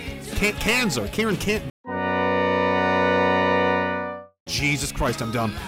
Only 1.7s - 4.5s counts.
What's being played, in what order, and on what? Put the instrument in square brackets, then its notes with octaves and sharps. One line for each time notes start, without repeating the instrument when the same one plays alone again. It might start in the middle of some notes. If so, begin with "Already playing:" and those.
[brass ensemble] F#2 B3 B4 D5 F#5 A#5